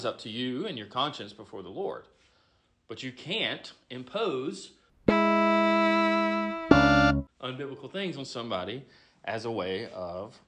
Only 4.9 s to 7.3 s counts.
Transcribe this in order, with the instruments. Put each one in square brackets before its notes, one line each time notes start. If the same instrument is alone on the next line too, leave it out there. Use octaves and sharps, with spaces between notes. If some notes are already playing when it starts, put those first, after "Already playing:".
[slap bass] G#3 [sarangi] E4
[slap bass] C#2 C#4 [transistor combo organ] D4 F5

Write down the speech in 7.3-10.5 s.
unbiblical things on somebody as a way of